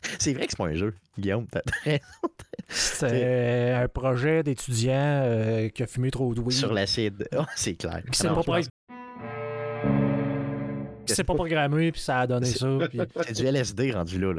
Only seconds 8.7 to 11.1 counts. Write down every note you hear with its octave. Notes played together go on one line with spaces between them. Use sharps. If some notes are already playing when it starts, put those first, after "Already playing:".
B3
A#2 D3
C#2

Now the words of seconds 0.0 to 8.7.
vrai que c'est pas un jeu, Guillaume. T'as raison. C'est un projet d'étudiant euh, qui a fumé trop de weed. Sur l'acide. Oh, c'est clair. C'est pas,